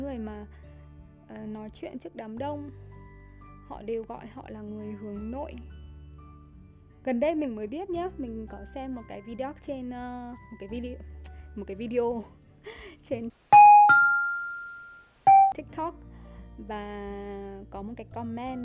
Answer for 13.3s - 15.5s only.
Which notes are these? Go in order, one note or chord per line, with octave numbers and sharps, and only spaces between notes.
G#5
F6
G5